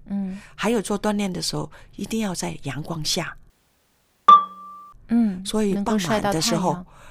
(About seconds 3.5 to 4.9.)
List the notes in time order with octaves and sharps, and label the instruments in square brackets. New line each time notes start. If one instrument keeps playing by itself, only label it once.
[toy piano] D6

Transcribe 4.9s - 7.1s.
嗯，所以傍晚的时候，